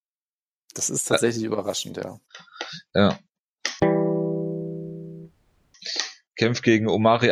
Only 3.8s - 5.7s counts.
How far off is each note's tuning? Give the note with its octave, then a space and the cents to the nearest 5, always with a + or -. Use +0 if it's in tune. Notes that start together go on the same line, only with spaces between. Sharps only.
E3 +0 G3 +0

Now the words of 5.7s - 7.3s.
Kämpft gegen Omari